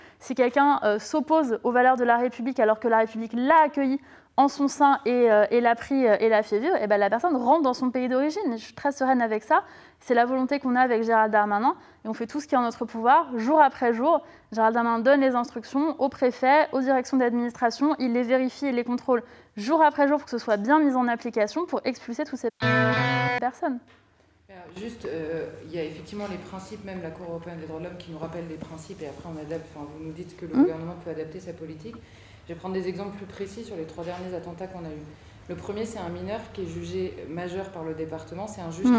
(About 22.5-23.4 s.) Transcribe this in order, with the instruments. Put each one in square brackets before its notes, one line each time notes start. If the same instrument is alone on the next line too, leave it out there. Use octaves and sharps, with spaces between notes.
[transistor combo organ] B2 [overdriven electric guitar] A3
[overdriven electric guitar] A3
[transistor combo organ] C3 [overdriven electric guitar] B3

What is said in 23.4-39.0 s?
personnes. Euh, juste, il y a effectivement les principes, même la Cour européenne des droits de l'homme qui nous rappelle les principes et après on adapte, enfin, vous nous dites que le mmh. gouvernement peut adapter sa politique. Je vais prendre des exemples plus précis sur les trois derniers attentats qu'on a eus. Le premier, c'est un mineur qui est jugé majeur par le département. C'est un juge mm.